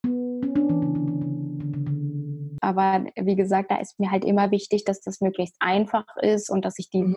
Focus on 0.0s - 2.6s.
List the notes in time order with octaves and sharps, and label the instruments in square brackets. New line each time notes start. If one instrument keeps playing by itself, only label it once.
[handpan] B3
C#4
D4
E3
C#3
D3
E3
C#3
D3
C#3
D3